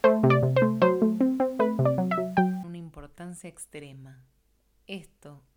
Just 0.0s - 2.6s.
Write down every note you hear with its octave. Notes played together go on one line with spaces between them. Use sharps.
A3 C5
C3
D5
C3
C5
A3
F#3 C5
A3
C4
C4
A3 B4
C3
D5
F#3
E5
F#3
F#3 G5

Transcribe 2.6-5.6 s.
una importancia extrema. Esto